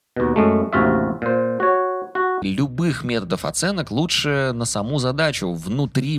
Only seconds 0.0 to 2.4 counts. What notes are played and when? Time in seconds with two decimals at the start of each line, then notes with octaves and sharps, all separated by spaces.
0.16 D#2 B2
0.36 F#2 G#3 A3
0.73 A1 D#2 C3 F4 F#4 E5
1.22 A#2 C5
1.60 F#4 C#5
2.15 F#4